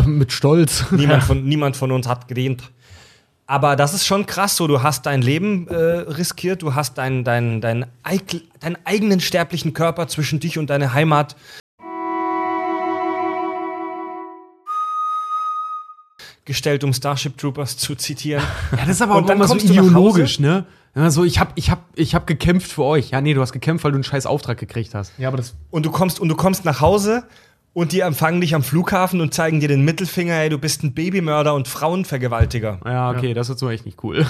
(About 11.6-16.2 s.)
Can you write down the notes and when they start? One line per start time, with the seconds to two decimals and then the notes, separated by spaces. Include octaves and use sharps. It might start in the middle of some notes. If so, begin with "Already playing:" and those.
11.83 E4 F#4
14.68 D#6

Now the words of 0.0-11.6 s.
mit Stolz. Niemand von, niemand von uns hat gedient. Aber das ist schon krass so. Du hast dein Leben äh, riskiert, du hast deinen dein, dein, deinen eigenen sterblichen Körper zwischen dich und deine Heimat